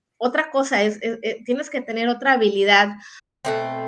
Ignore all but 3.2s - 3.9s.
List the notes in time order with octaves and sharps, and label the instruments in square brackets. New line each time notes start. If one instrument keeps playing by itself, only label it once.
[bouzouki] B2 A3 C4